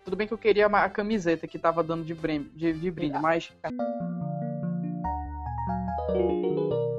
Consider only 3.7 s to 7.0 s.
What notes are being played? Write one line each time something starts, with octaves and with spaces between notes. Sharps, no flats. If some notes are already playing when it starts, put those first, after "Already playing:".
Already playing: B3
A#3 D5 F5
F3
D3
A#3
F3
D4
D2 F#5 A#5
D2
A#2 G#5
A#5
F#3 F5 G#5
D#2 F5 G#5
B4 D#5
F#3 A#4 D5
F#4
F4
D4 F4 G#4
F#4 A#4
D#3
G#4 B4
B2 A#4 D5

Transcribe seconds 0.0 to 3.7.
Tudo bem que eu queria a camiseta que tava dando de brinde, de, de brinde mas